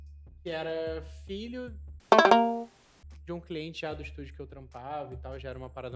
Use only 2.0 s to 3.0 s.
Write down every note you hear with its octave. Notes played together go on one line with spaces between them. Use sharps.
A3
E4
G3
A#3